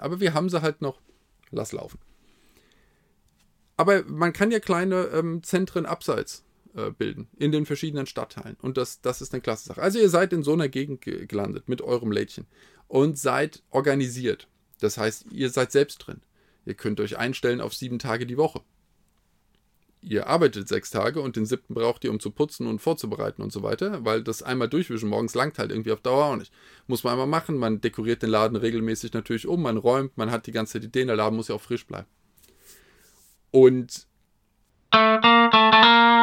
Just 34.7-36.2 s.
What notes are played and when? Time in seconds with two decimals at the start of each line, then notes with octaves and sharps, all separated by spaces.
34.94 A3
35.24 A#3
35.53 A3
35.73 A3
35.83 A#3